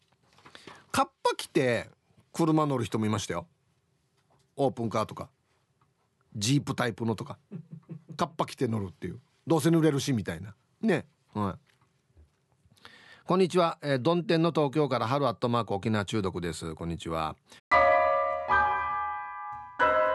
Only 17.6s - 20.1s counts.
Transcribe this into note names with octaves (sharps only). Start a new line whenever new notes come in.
C#5 D#5 F5 B5 D6 B6
G#5 B5 D6 G6
C5 D#5 B5 E6 F#6 G#6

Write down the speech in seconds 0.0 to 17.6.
カッパ着て車乗る人もいましたよ。オープンカーとか。ジープタイプのとか。カッパ着て乗るっていう。どうせ濡れるしみたいな。ね。はい。こんにちは、えー、ドンテンの東京から春アットマーク沖縄中毒です。こんにちは。